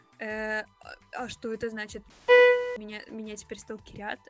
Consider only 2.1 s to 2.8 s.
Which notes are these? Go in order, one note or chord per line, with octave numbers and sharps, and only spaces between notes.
B4